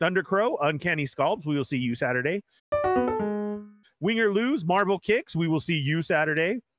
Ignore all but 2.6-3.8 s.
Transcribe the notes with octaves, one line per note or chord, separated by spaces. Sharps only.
D5
F#4
B3
A4
G#3